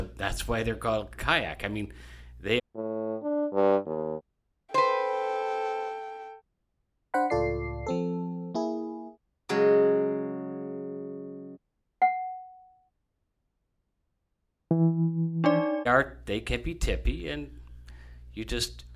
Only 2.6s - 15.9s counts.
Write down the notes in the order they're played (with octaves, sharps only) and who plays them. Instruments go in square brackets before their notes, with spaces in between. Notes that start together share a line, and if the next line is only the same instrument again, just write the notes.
[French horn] A2
D4
G2
D#2
[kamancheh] A4 G5 [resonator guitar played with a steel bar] B4 C5
[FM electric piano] D4 C5 F#5 B5
C#2 A2 F4 A4 D5 C7
F3 C4 A4
A#3 E4 G#4
[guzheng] C#3 F#3 G#3
[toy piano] F#5
[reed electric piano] E3
[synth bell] D4 D#4 D5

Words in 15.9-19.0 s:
are. They can be tippy, and you just.